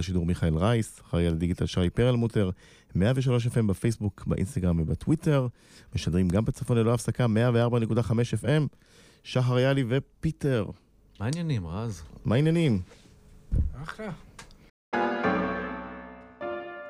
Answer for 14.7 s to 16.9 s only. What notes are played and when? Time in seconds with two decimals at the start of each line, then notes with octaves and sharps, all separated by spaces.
14.93 G3 A#3 B3 F4 G#5 F#6
15.24 B1 C4 A4 C#5 G5 C#6
16.41 F4 D5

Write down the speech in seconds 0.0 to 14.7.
השידור מיכאל רייס, אחראי על הדיגיטל שי פרלמוטר, 103 FM בפייסבוק, באינסטגרם ובטוויטר, משדרים גם בצפון ללא הפסקה, 104.5 FM, שחר יאלי ופיטר, מה העניינים, רז? מה העניינים? אחלה.